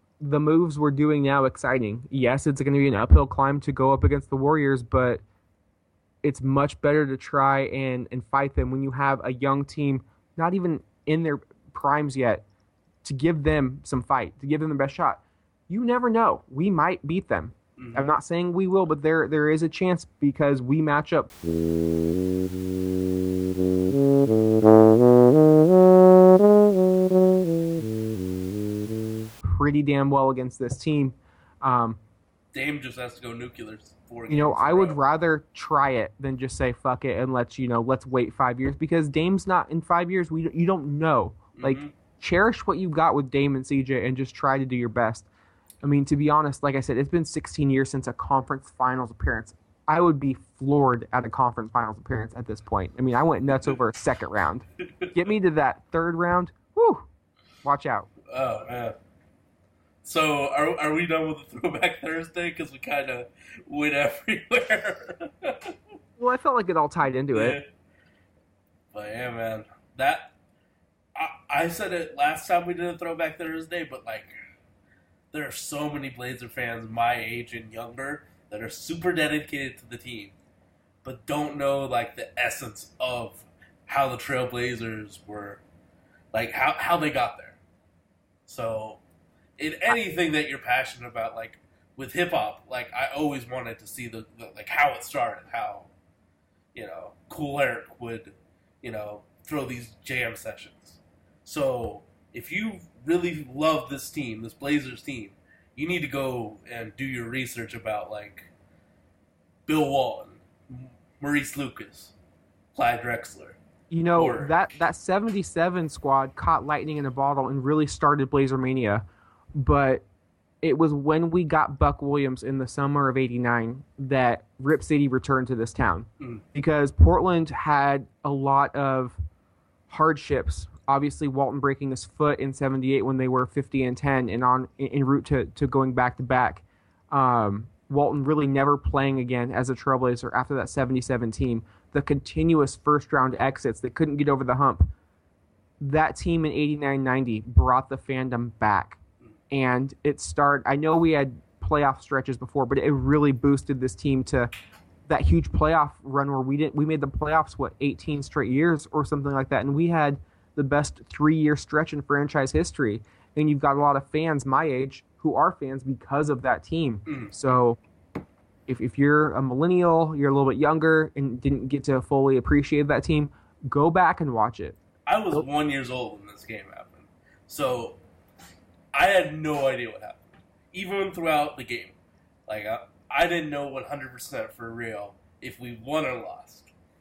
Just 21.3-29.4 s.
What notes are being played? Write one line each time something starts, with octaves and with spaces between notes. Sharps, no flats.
E2
F#2
F#2
F#2
C#3
A2
A2
B2
D#3
F#3
G#3
F#3
F#3
E3
A2
F#2
G#2
A2